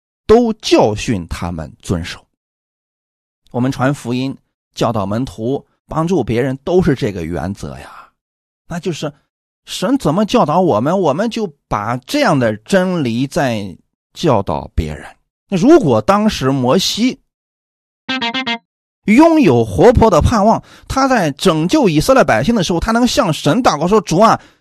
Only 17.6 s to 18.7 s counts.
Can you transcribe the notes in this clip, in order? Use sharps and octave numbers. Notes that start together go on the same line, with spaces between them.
C4
A#3
C4
A#3